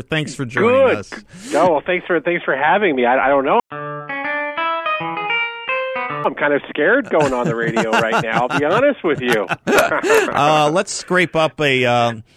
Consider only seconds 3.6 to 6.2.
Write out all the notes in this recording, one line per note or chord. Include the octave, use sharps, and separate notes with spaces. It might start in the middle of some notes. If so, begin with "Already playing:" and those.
D3
C#4
D4
E4
D#5
E3
G#4
A#4
C5
B3
D3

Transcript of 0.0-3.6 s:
Thanks for joining Good. us. Oh, well, thanks for thanks for having me. I, I don't know.